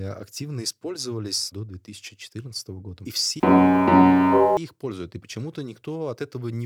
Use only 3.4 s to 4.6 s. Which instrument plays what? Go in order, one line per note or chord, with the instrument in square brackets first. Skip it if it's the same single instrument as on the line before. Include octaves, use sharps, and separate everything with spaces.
[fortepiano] F#2 [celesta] G4 B4 D#5 G#5 C6
[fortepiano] F#2
[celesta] G4 B4 D#5 G#5 C6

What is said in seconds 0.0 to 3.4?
активно использовались до 2014 года. И все